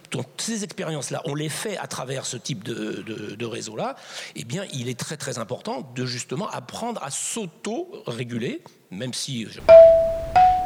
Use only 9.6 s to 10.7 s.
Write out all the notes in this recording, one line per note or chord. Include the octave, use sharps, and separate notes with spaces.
E5
F#5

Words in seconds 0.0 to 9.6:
donc ces expériences-là, on les fait à travers ce type de, réseau-là, eh bien, il est très très important de justement apprendre à s'auto-réguler, même si j'ai